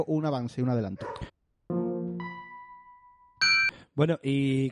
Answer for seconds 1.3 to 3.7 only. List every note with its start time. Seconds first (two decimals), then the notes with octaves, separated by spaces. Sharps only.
1.70 F3 A#3
2.20 B5
3.41 E6 F#6 G6 D7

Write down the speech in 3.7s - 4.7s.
Bueno, y